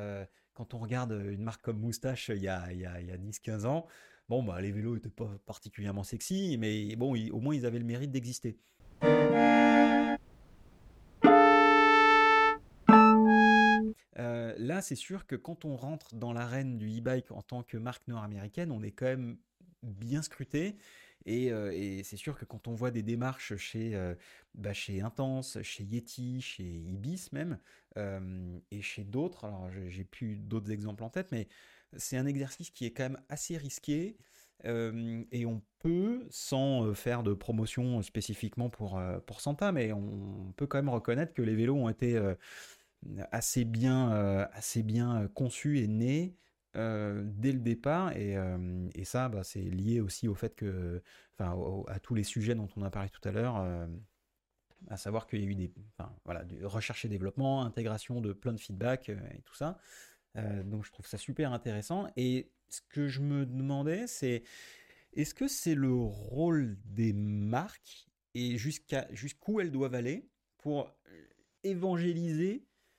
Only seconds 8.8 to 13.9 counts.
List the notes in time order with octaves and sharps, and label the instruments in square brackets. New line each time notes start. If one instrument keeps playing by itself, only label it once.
[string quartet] D3 D#3 B3 A#4 D5
A#3 D4 F5 G#5
[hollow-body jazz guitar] D4 G#4 F5 [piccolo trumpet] A4
[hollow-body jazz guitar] A3 D5 A5 [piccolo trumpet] E6
[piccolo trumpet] G#5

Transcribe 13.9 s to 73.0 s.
là c'est sûr que quand on rentre dans l'arène du e-bike en tant que marque nord-américaine, on est quand même bien scruté euh, et, c'est sûr que quand on voit des démarches chez, euh, bah, chez Intense, chez Yeti, chez Ibis même, euh, et chez d'autres, alors j'ai plus d'autres exemples en tête, mais c'est un exercice qui est quand même assez risqué. et on peut, sans faire de promotion spécifiquement pour, pour Santa, mais on peut quand même reconnaître que les vélos ont été assez bien, assez bien conçus et nés euh, dès le départ. Et, euh, ça, bah, c'est lié aussi au fait que, enfin, à tous les sujets dont on a parlé tout à l'heure, euh, à savoir qu'il y a eu des, enfin, voilà, recherche et développement, intégration de plein de feedback et tout ça. donc je trouve ça super intéressant. Et ce que je me demandais, c'est est-ce que c'est le rôle des marques et jusqu'à jusqu'où elles doivent aller pour évangéliser